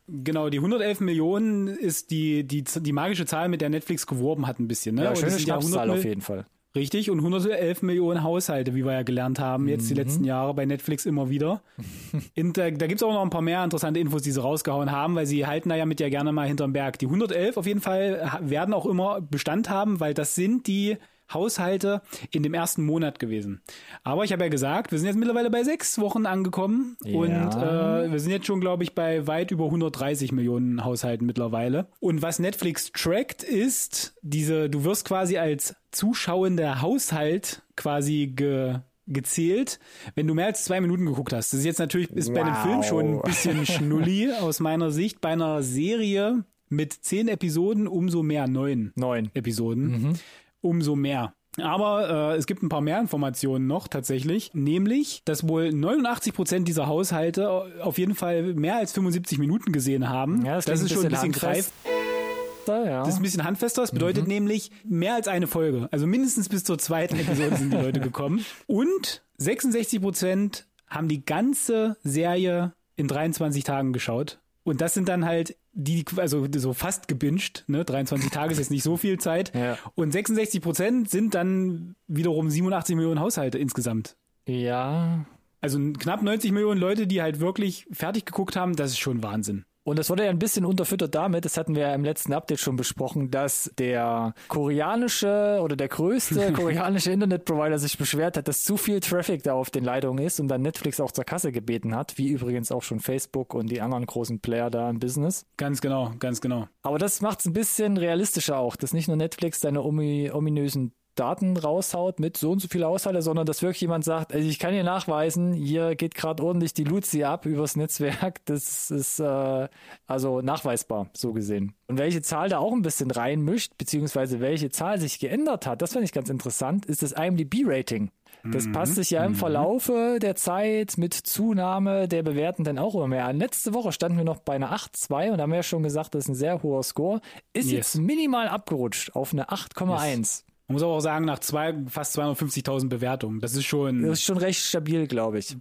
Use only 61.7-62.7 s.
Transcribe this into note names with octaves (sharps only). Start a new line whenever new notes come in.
A3 E4 A4 B4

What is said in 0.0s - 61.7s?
genau, die 111 Millionen ist die, die, die magische Zahl, mit der Netflix geworben hat ein bisschen. Ne? Ja, schöne Schnapszahl 100 auf jeden Fall. Richtig, und 111 Millionen Haushalte, wie wir ja gelernt haben, jetzt Mhm. die letzten Jahre bei Netflix immer wieder. Und da, da gibt's auch noch ein paar mehr interessante Infos, die sie rausgehauen haben, weil sie halten da ja mit ja gerne mal hinterm Berg. Die 111 auf jeden Fall werden auch immer Bestand haben, weil das sind die Haushalte in dem ersten Monat gewesen. Aber ich habe ja gesagt, wir sind jetzt mittlerweile bei sechs Wochen angekommen Ja. und äh, wir sind jetzt schon, glaube ich, bei weit über 130 Millionen Haushalten mittlerweile. Und was Netflix trackt, ist diese, du wirst quasi als zuschauender Haushalt quasi ge gezählt, wenn du mehr als zwei Minuten geguckt hast. Das ist jetzt natürlich ist bei einem Wow. Film schon ein bisschen schnulli aus meiner Sicht. Bei einer Serie mit zehn Episoden umso mehr, neun Neun. Episoden, umso mehr. Aber äh, es gibt ein paar mehr Informationen noch tatsächlich, nämlich, dass wohl 89 Prozent dieser Haushalte auf jeden Fall mehr als 75 Minuten gesehen haben. Ja, das das ist schon ein bisschen bisschen greif.